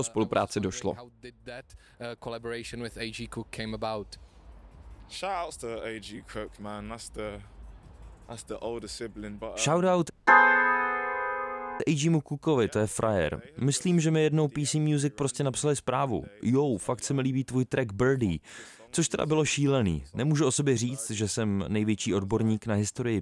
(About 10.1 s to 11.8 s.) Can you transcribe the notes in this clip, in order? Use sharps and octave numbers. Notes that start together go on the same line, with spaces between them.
B3 G#4 A4 C5